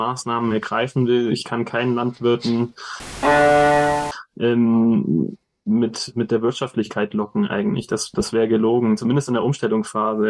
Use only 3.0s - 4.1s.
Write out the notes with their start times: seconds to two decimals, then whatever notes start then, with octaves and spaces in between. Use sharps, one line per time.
3.23 D3